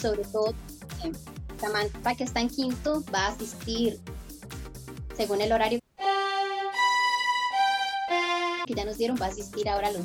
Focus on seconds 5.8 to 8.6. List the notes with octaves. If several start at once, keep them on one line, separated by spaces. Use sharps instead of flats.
G4
B5
G5
F4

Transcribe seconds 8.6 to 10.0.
que ya nos dieron, va a asistir ahora los